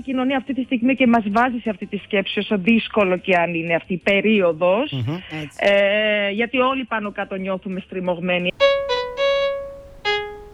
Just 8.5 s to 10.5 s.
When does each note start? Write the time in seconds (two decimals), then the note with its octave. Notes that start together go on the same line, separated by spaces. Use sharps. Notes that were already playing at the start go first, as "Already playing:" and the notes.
8.60 C#5
8.89 B4
9.17 C#5
10.05 G#4